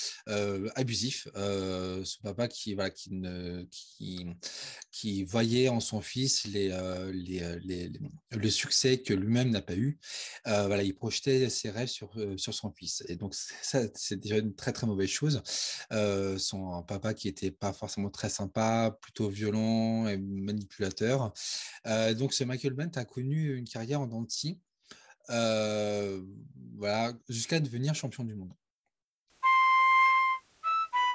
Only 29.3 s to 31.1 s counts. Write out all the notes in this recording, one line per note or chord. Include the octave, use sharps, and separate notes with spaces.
C6
E6
B5